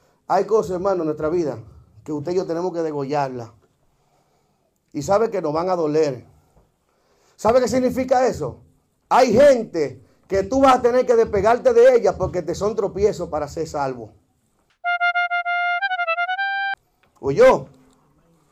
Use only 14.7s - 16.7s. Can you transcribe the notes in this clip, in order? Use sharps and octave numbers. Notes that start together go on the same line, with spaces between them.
F5
F5
F5
F5
F5
G5
F#5
F5
E5
F5
F#5
G5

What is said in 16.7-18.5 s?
Yo.